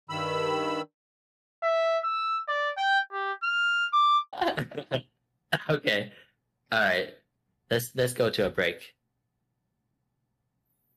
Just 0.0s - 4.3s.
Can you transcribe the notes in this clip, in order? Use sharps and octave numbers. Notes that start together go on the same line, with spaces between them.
G2 D#3 B5 E6
E5
E6
D5
G5
G4
F6
D6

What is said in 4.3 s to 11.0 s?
okay. All right. Let's let's go to a break.